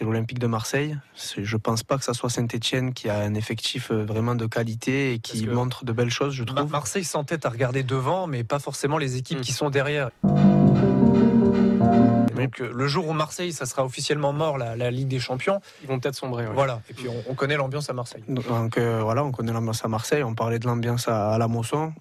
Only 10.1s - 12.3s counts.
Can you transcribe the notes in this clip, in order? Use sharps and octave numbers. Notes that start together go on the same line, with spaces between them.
G1
G1
C3
G3
A#3
A#3
G3
G3
A#2
C4